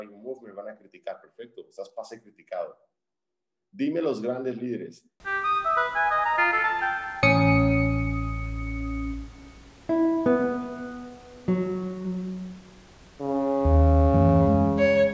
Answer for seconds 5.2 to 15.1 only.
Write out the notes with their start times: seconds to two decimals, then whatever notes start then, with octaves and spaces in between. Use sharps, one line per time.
5.25 G4
5.44 D#6
5.65 E5
5.77 B4
5.95 G#5
6.11 D#5
6.25 A#5
6.38 F4
6.52 A4
6.64 A5
6.81 G5
7.23 A1 C#4 D#6 C#7
9.89 E4
10.26 B3
11.48 F#3
13.21 C#3
13.65 D#2
14.13 F#2 E3 A3
14.47 G#3
14.79 C#5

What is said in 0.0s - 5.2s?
a un me van a criticar. Perfecto, estás para ser criticado. Dime los grandes líderes.